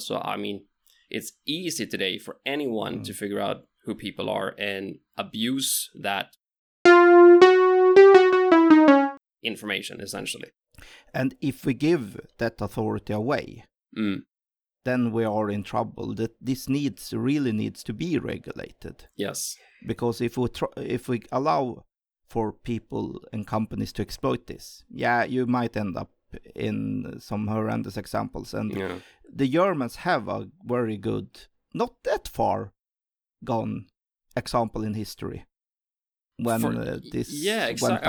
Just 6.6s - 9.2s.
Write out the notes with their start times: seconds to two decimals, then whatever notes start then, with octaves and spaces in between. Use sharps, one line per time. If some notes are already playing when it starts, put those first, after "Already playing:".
6.85 F4
7.42 F#4
7.96 G4
8.14 F#4
8.33 F#4
8.52 E4
8.70 D#4
8.88 C#4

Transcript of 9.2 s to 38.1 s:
information essentially. And if we give that authority away, Mm, then we are in trouble. That this needs really needs to be regulated yes. because if we tr- if we allow for people and companies to exploit this, yeah, you might end up in some horrendous examples. And Yeah. the Germans have a very good, not that far gone example in history when For- uh, this yeah, exactly.